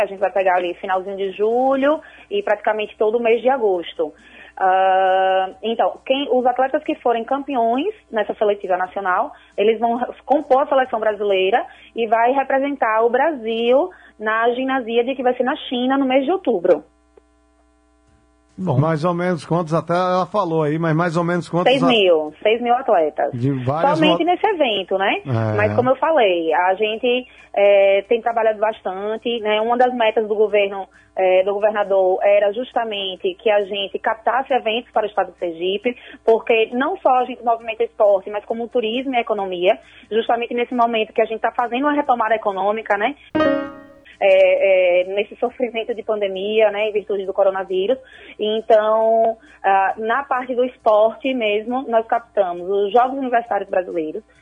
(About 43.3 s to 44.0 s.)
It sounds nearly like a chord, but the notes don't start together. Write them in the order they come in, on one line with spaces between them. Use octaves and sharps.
D#4 D#5 C#4